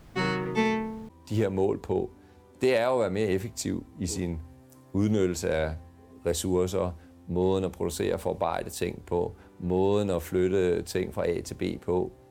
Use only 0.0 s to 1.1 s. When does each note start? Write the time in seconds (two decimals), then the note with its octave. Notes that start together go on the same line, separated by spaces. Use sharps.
0.16 C3 D#3 F#3 F#4
0.55 A3 A4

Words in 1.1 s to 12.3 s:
de her mål på, det er jo at være mere effektiv i sin udnyttelse af ressourcer, måden at producere og forarbejde ting på, måden at flytte ting fra A til B på,